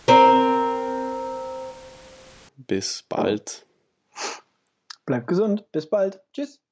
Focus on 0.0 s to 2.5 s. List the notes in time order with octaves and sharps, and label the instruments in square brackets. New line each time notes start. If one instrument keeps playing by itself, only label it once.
[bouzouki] C4 A#4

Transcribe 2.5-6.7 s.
Bis bald. Bleibt gesund. Bis bald. Tschüss.